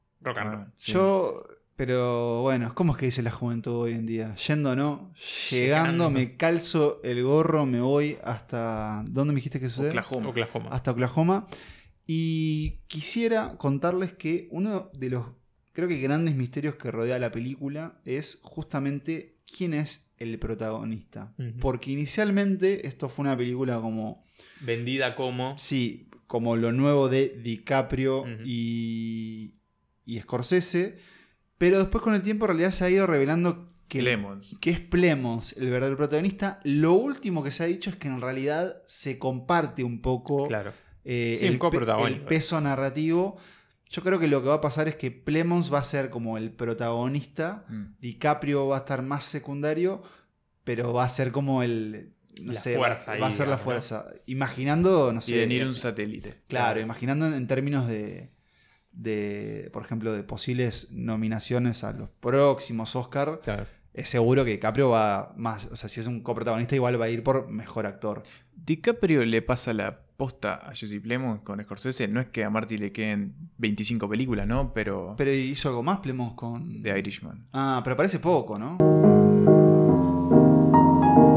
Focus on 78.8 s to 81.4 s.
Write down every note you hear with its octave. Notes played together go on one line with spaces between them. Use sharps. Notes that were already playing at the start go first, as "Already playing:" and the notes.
Already playing: G#2 D#3 F#3
G#2
D#3 F#3
F2
C3 D#3 A#3
F2 A#5
G#5
C3 D#3 A#3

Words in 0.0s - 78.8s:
rock and roll. Ah, sí. Yo, pero bueno, ¿cómo es que dice la juventud hoy en día? Yendo no, Llegando. llegando, me calzo el gorro, me voy hasta. ¿Dónde me dijiste que sucede? Oklahoma. Oklahoma. Hasta Oklahoma. Y quisiera contarles que uno de los, creo que grandes misterios que rodea la película es justamente quién es el protagonista. Porque inicialmente esto fue una película como Vendida como. Sí, como lo nuevo de DiCaprio y, y Scorsese. Pero después con el tiempo en realidad se ha ido revelando que, Lemons. que es Plemons el verdadero protagonista. Lo último que se ha dicho es que en realidad se comparte un poco Claro. Eh, Sí, el, peso narrativo. Yo creo que lo que va a pasar es que Plemons va a ser como el protagonista. Mm. DiCaprio va a estar más secundario, pero va a ser como el... No La sé, fuerza va, ahí, va a ser la fuerza. Imaginando, no sé... Y venir un satélite. Claro, imaginando en, en términos de, de, por ejemplo, de posibles nominaciones a los próximos Oscar, Claro. es seguro que DiCaprio va más, o sea, si es un coprotagonista igual va a ir por mejor actor. DiCaprio le pasa la posta a Jesse Plemons con Scorsese. No es que a Marty le queden 25 películas, ¿no? Pero, Pero hizo algo más, Plemos con... The Irishman. Ah, pero parece poco, ¿no?